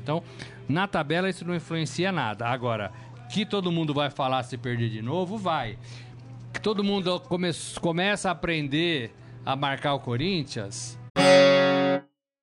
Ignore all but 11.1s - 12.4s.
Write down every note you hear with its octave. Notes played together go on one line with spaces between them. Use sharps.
C#3 F#3 C#4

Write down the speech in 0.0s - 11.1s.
Então, na tabela, isso não influencia nada. Agora, que todo mundo vai falar se perder de novo, vai. Que todo mundo come começa a aprender a marcar o Corinthians.